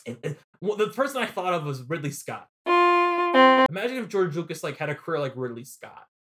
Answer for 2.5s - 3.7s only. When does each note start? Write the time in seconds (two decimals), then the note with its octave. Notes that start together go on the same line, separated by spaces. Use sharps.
2.67 F4
3.34 C4